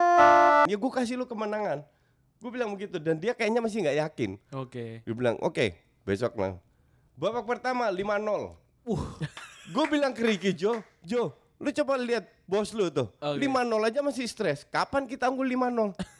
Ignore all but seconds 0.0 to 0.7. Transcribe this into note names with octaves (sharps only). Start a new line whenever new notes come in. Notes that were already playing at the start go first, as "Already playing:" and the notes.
Already playing: F4
D4 E5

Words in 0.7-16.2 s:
Ya gue kasih lu kemenangan. Gue bilang begitu. Dan dia kayaknya masih nggak yakin. Oke. Dia bilang, oke, besok lah. Babak pertama 5-0. Uh. gue bilang ke Ricky Jo, Jo, lu coba lihat bos lu tuh. Oke. 5-0 aja masih stres. Kapan kita unggul 5-0?